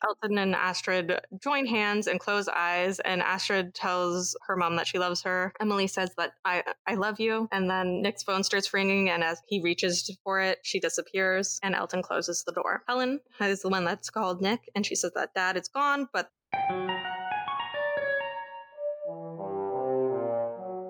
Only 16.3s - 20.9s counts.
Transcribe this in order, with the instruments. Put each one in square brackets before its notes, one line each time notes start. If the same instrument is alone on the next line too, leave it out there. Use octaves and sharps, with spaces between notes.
[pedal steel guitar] G5
F#3
A#5
F#5
G#5
C#6
A#5
D5
C#5
A#5
[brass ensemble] D5
E3
G2
C3
A#2
F#3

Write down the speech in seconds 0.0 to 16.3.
Elton and Astrid join hands and close eyes, and Astrid tells her mom that she loves her. Emily says that I I love you, and then Nick's phone starts ringing, and as he reaches for it, she disappears, and Elton closes the door. Helen is the one that's called Nick, and she says that Dad is gone, but